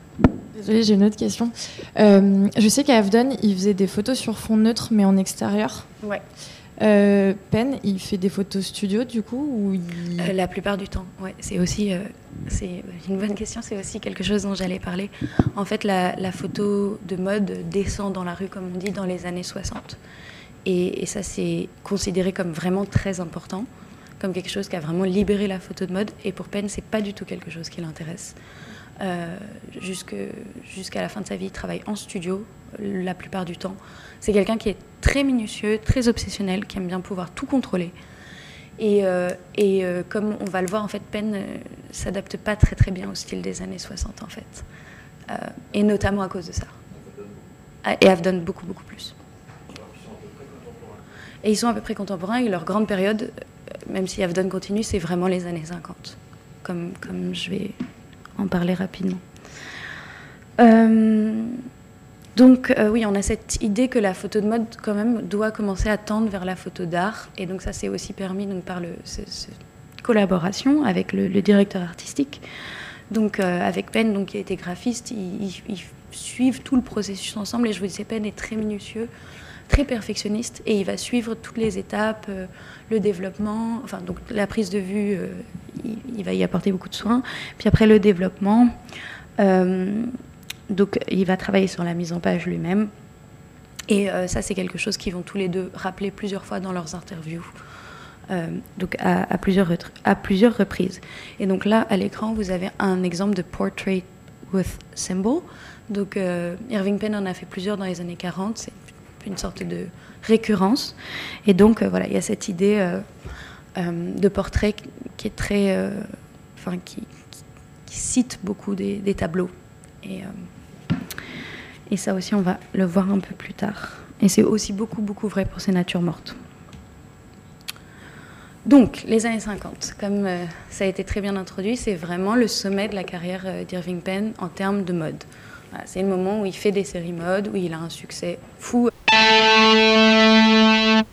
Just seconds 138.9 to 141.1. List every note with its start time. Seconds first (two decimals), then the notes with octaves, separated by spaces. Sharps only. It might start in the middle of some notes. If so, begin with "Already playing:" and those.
139.09 A3 A5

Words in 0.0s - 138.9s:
Désolée, j'ai une autre question. je sais qu'à Avdon, il faisait des photos sur fond neutre, mais en extérieur. Ouais. Euh, Pen, il fait des photos studio du coup ou euh, La plupart du temps, ouais. C'est aussi, euh, une bonne question. C'est aussi quelque chose dont j'allais parler. En fait, la, photo de mode descend dans la rue, comme on dit, dans les années 60. Et, ça, c'est considéré comme vraiment très important, comme quelque chose qui a vraiment libéré la photo de mode. Et pour Pen, c'est pas du tout quelque chose qui l'intéresse. Jusqu'à la fin de sa vie, il travaille en studio la plupart du temps. C'est quelqu'un qui est très minutieux, très obsessionnel, qui aime bien pouvoir tout contrôler. Et, euh, euh, comme on va le voir, en fait, Penn euh, s'adapte pas très très bien au style des années 60, en fait. et notamment à cause de ça. Ah, et Avdon beaucoup beaucoup plus. Et ils sont à peu près contemporains, et leur grande période, même si Avdon continue, c'est vraiment les années 50, comme, comme je vais en parler rapidement. Donc euh, oui, on a cette idée que la photo de mode quand même doit commencer à tendre vers la photo d'art. Et donc ça s'est aussi permis donc, par le, cette collaboration avec le, directeur artistique. Donc euh, avec Penn, donc, qui a été graphiste, ils, suivent tout le processus ensemble. Et je vous disais, Penn est très minutieux, très perfectionniste. Et il va suivre toutes les étapes, euh, le développement, enfin donc la prise de vue, il, il, va y apporter beaucoup de soins. Puis après le développement. Donc il va travailler sur la mise en page lui-même. Et euh, ça, c'est quelque chose qu'ils vont tous les deux rappeler plusieurs fois dans leurs interviews. Euh, donc à, plusieurs, reprises. Et donc là, à l'écran, vous avez un exemple de Portrait with Symbol. Donc euh, Irving Penn en a fait plusieurs dans les années 40. C'est une sorte de récurrence. Et donc voilà, il y a cette idée de portrait qui est très, qui, cite beaucoup des, tableaux. Et ça aussi, on va le voir un peu plus tard. Et c'est aussi beaucoup, beaucoup vrai pour ces natures mortes. Donc, les années 50, comme euh, ça a été très bien introduit, c'est vraiment le sommet de la carrière euh, d'Irving Penn en termes de mode. c'est le moment où il fait des séries mode, où il a un succès fou